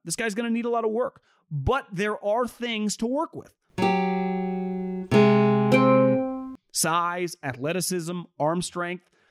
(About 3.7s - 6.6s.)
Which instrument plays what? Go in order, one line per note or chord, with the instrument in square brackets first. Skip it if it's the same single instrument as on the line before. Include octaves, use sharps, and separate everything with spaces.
[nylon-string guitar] F#3 G4
C3 G#3
[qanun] C4 G5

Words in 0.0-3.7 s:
This guy's going to need a lot of work, but there are things to work with